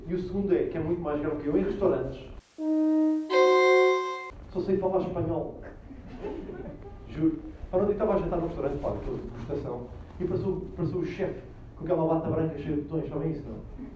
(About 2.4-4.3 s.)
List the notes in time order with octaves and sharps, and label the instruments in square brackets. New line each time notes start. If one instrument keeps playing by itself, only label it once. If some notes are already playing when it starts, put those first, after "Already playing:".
[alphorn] D#4
[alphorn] F#4 [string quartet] C5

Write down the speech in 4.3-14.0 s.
só sei falar espanhol. Juro. Pá, ontem estava a jantar num restaurante, pá, de degustação, e apareceu, apareceu o chefe com aquela bata branca cheia de botões, sabem isso, não?